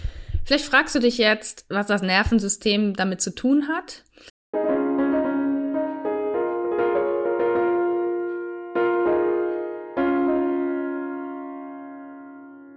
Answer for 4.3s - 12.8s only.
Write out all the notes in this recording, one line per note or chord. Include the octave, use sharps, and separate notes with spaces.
D#4 G#4
D#4
C#4 F4
C#4
D#4
C#4
D#4
D#4 G#4
F4 A#4
A#4
G#4
F4 A#4
G#4 C#5
F4 A#4
F4 A#4
F4 A#4
F4 A#4
D#4 G#4
C#4 F4
D#4